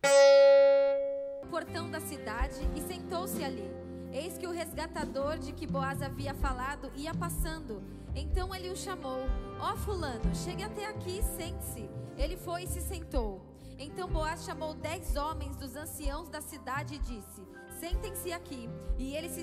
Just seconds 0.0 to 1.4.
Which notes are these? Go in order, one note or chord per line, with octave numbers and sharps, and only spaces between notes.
C#4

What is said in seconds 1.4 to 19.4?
portão da cidade e sentou-se ali. Eis que o resgatador de que Boaz havia falado ia passando. Então ele o chamou: Ó oh, Fulano, chegue até aqui e sente-se. Ele foi e se sentou. Então Boaz chamou dez homens dos anciãos da cidade e disse: Sentem-se aqui. E eles se